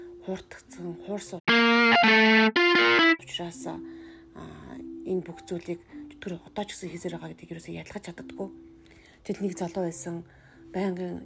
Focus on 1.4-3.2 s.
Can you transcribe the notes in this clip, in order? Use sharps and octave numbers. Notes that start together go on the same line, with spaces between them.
A#3
A#2 F5
A3 A4
F4
F4 A#4
E4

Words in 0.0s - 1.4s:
хуурдагдсан, хуурсан